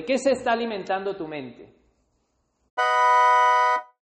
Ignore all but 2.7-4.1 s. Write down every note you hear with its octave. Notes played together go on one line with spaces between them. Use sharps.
B4 D#5 F#5 B5